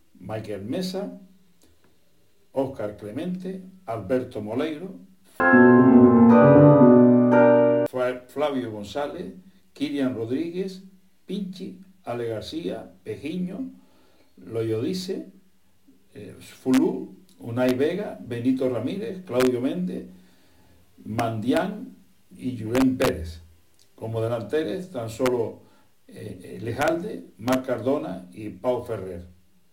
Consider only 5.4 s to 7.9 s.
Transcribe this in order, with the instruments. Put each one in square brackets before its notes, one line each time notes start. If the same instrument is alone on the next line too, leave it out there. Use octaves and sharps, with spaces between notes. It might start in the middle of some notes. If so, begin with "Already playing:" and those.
Already playing: [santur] C4 F4 A4 C#5
[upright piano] B2
C3
A#2
B2
A#2
A#2
[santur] D4 G4 B4 D#5
[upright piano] C#3
D3
C#3
B2
[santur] D4 G4 A#4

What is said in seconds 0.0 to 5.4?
Michael Mesa, Óscar Clemente, Alberto Moleiro,